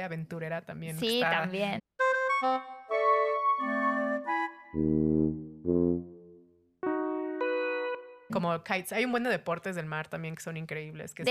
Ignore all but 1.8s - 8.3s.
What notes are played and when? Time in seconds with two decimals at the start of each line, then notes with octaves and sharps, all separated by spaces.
2.00 C5
2.13 C5
2.29 C#6
2.42 C4
2.91 A4 D5 E5 C#6
3.59 A3 C4 D5
4.26 E4 G#5 B5
4.74 D#2
5.65 F2
6.83 D#4 F#4
7.41 B4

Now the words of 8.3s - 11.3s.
como kites hay un buen de deportes del mar también que son increíbles que De